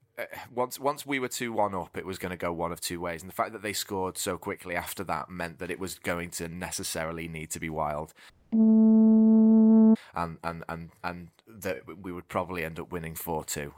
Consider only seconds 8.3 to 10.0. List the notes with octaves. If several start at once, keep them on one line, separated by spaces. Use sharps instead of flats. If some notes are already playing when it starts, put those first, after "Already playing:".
A3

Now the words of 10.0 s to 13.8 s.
and and and and that we would probably end up winning four two.